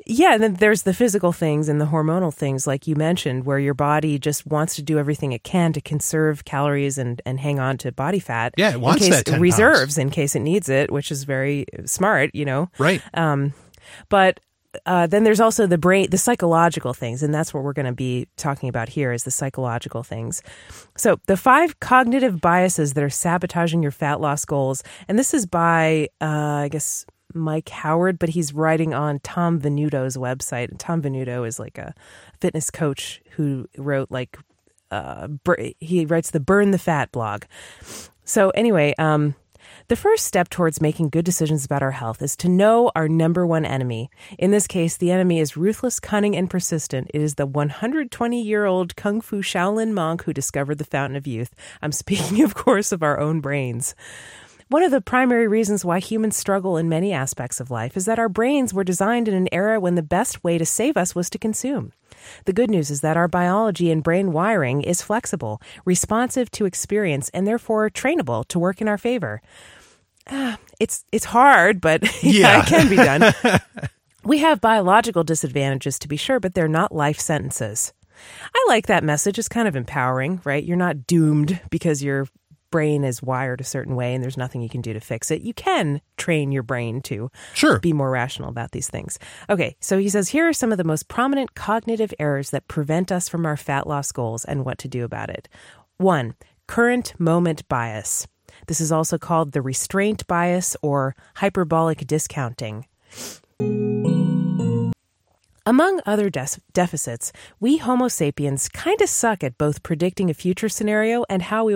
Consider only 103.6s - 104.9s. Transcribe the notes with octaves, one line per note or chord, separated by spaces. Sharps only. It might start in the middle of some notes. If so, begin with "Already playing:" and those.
Already playing: B2 G#3 B3 G#4
D#3 F#3 B3 B4
A#2 F3 A#3 A#4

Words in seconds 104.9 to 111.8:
Among other des- deficits, we Homo sapiens kind of suck at both predicting a future scenario and how we